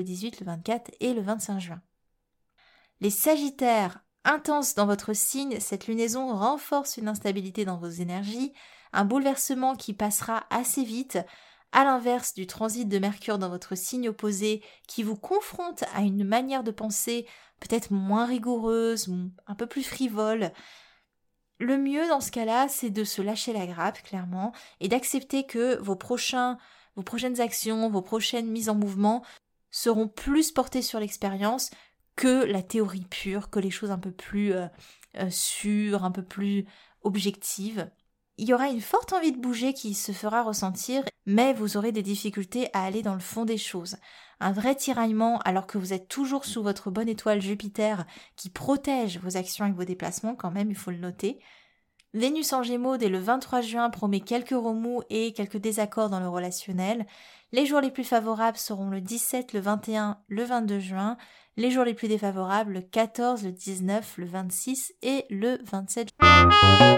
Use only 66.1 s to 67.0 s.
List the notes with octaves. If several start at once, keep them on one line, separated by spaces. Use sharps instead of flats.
F2 D4 D#6
G#4
G2
B2 C#5 G#5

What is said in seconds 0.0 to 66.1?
18, le 24 et le 25 juin. Les Sagittaires, intenses dans votre signe, cette lunaison renforce une instabilité dans vos énergies, un bouleversement qui passera assez vite, à l'inverse du transit de Mercure dans votre signe opposé qui vous confronte à une manière de penser peut-être moins rigoureuse, un peu plus frivole, le mieux dans ce cas-là, c'est de se lâcher la grappe, clairement, et d'accepter que vos prochains, vos prochaines actions, vos prochaines mises en mouvement seront plus portées sur l'expérience que la théorie pure, que les choses un peu plus euh, euh, sûres, un peu plus objectives. Il y aura une forte envie de bouger qui se fera ressentir, mais vous aurez des difficultés à aller dans le fond des choses. Un vrai tiraillement alors que vous êtes toujours sous votre bonne étoile Jupiter qui protège vos actions et vos déplacements quand même, il faut le noter. Vénus en Gémeaux dès le 23 juin promet quelques remous et quelques désaccords dans le relationnel. Les jours les plus favorables seront le 17, le 21, le 22 juin. Les jours les plus défavorables le 14, le 19, le 26 et le 27